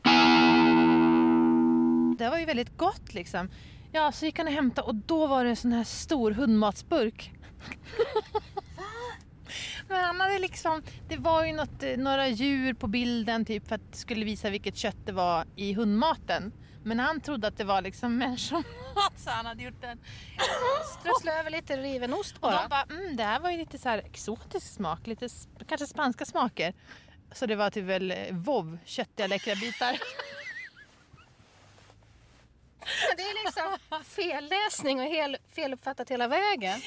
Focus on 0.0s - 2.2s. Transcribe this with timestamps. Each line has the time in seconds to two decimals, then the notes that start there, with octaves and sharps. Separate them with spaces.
0.06 B3 E4 G#5